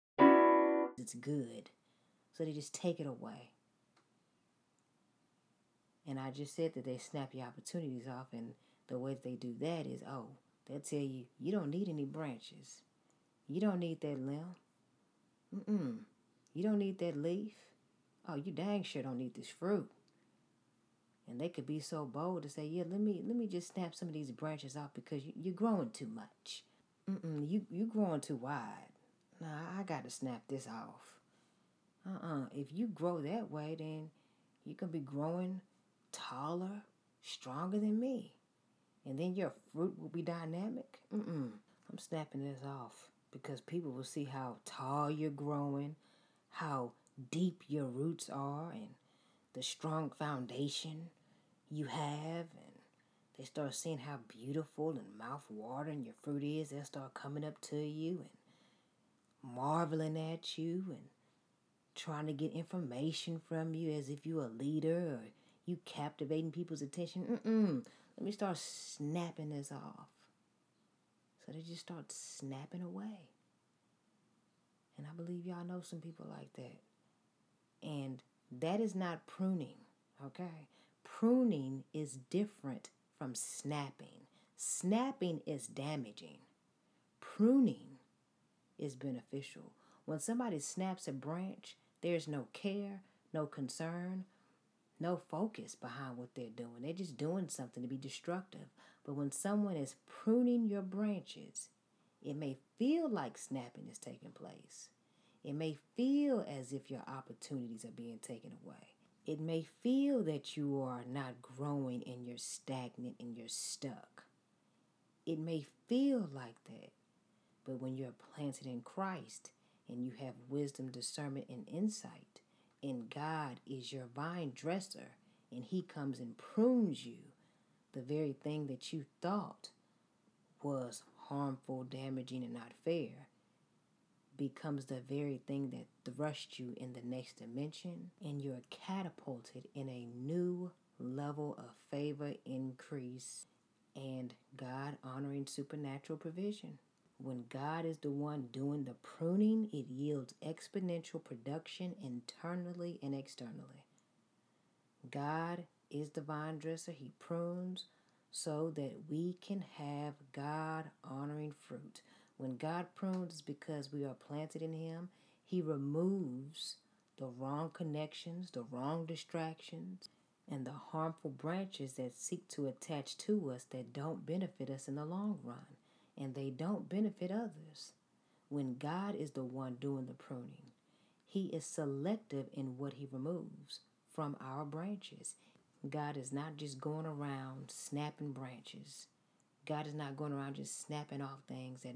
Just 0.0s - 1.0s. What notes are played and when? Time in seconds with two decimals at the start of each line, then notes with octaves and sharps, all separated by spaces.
0.18 B3 C#4 D4 E4 F#4